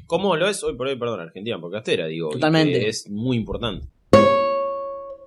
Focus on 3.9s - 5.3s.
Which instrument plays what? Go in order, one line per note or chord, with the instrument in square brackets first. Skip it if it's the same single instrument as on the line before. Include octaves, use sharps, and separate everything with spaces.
[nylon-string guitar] C#5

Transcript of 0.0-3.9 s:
Como lo es hoy por hoy, perdón, Argentina Podcastera, digo. Totalmente. es muy importante.